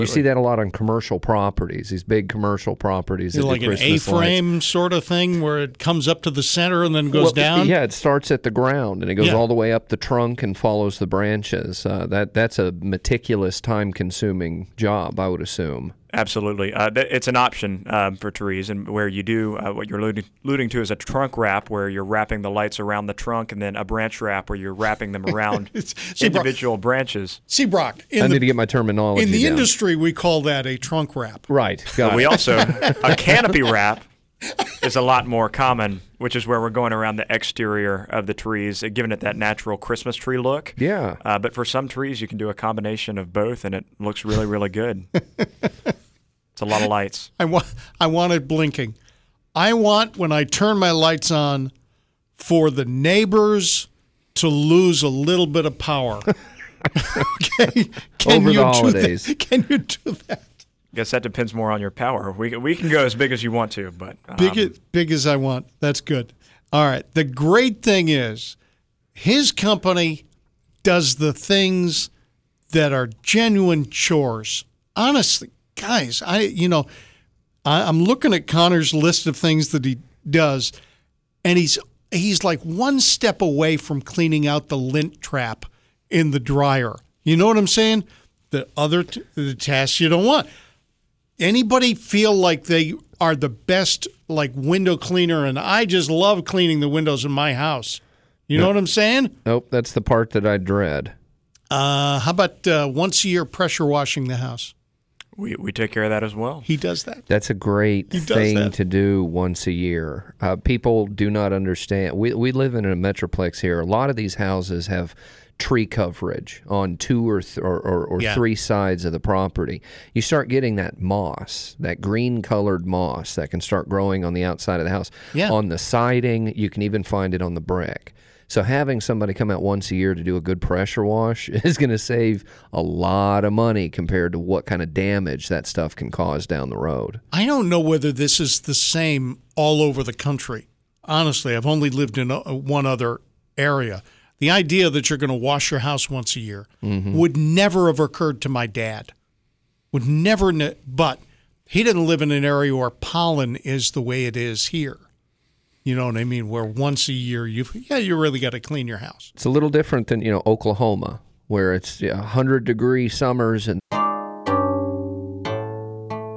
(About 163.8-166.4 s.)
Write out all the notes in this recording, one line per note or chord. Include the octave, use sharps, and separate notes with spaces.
G#3 D#4 F4 D5 F5
G2 C#4 G4 G5
A2 F#5 G5 A5 C6
A3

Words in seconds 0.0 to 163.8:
You see that a lot on commercial properties, these big commercial properties. that like an Christmas lights. A-frame sort of thing where it comes up to the center and then goes Well, down. Yeah, it starts at the ground and it goes Yeah. all the way up the trunk and follows the branches. Uh, that that's a meticulous, time-consuming job, I would assume. Absolutely, uh, it's an option um, for trees, and where you do uh, what you're alluding, alluding to is a trunk wrap, where you're wrapping the lights around the trunk, and then a branch wrap, where you're wrapping them around See, Brock- individual branches. See, Brock, I the, need to get my terminology in the down. industry, we call that a trunk wrap. Right. Got We also a canopy wrap is a lot more common, which is where we're going around the exterior of the trees, uh, giving it that natural Christmas tree look. Yeah. Uh, but for some trees, you can do a combination of both, and it looks really, really good. it's a lot of lights. I want I want it blinking. I want when I turn my lights on for the neighbors to lose a little bit of power. okay, can Over the you do holidays. that? Can you do that? guess that depends more on your power. We can, we can go as big as you want to, but um, Big as big as I want. That's good. All right. The great thing is, his company does the things that are genuine chores. Honestly, guys, I you know, I, I'm looking at Connor's list of things that he does, and he's he's like one step away from cleaning out the lint trap in the dryer. You know what I'm saying? The other t- the tasks you don't want. Anybody feel like they are the best like window cleaner and I just love cleaning the windows in my house. You know what I'm saying? Nope, that's the part that I dread. Uh, how about uh, once a year pressure washing the house? We, we take care of that as well. He does that. That's a great thing that. to do once a year. Uh, people do not understand. We, we live in a metroplex here. A lot of these houses have tree coverage on two or th- or, or, or Yeah. three sides of the property. You start getting that moss, that green colored moss that can start growing on the outside of the house. Yeah. On the siding, you can even find it on the brick. So having somebody come out once a year to do a good pressure wash is going to save a lot of money compared to what kind of damage that stuff can cause down the road. I don't know whether this is the same all over the country. Honestly, I've only lived in uh one other area. The idea that you're going to wash your house once a year would never have occurred to my dad. Would never, ne- but he didn't live in an area where pollen is the way it is here. You know what I mean? Where once a year you, yeah, you really got to clean your house. It's a little different than you know Oklahoma, where it's yeah, 100 degree summers and